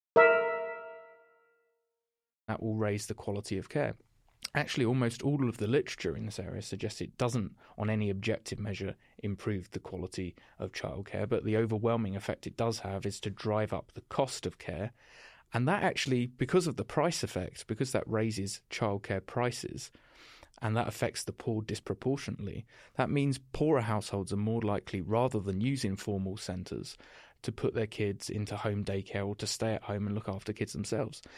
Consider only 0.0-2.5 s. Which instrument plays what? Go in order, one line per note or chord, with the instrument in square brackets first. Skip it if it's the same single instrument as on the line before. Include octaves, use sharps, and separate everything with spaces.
[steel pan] A#4 E5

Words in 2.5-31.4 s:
that will raise the quality of care actually almost all of the literature in this area suggests it doesn't, on any objective measure, improve the quality of childcare, but the overwhelming effect it does have is to drive up the cost of care. And that actually, because of the price effect, because that raises childcare prices, and that affects the poor disproportionately. That means poorer households are more likely, rather than use informal centres, to put their kids into home daycare or to stay at home and look after kids themselves.